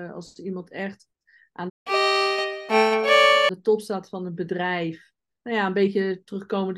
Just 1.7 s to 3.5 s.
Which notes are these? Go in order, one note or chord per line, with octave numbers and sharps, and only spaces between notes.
G4 D#5
A3 G5
C#5 D5